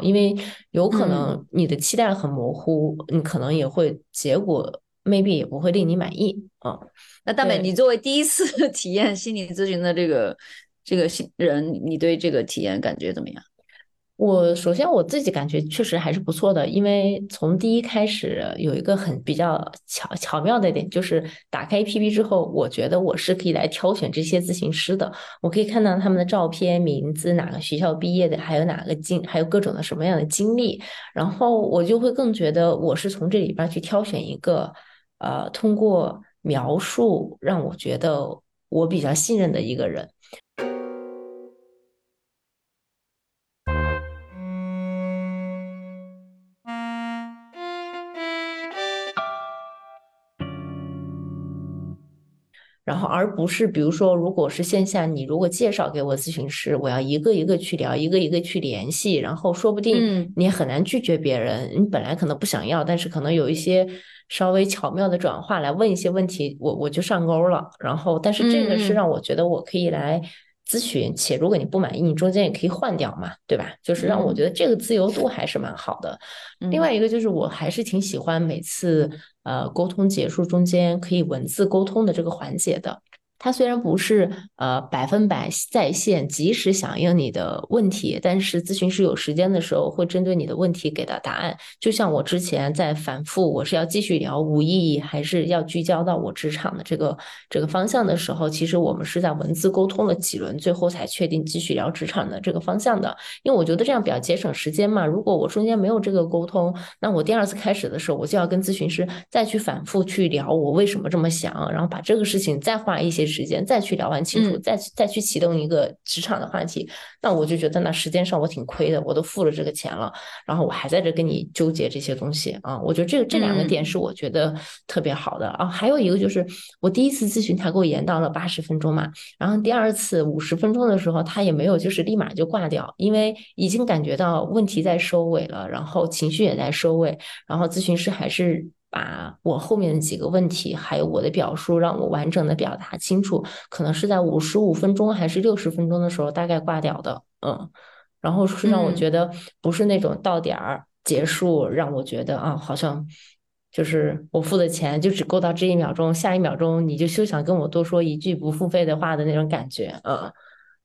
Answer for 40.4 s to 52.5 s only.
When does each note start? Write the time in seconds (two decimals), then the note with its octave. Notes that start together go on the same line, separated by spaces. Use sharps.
40.59 B3 F#4 G4 A#4 C5 C#5
43.67 D#2 C5
44.32 F#3 C#5
46.67 A#3
47.55 F4
48.16 E4
48.73 G4 D5
49.17 E5 G5 D6 F6
50.40 F#2 D3 C#4 F4 D5